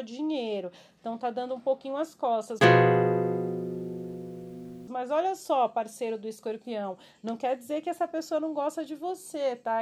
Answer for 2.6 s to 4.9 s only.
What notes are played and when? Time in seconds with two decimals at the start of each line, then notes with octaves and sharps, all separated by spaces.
2.61 B2 F3 B3 G#4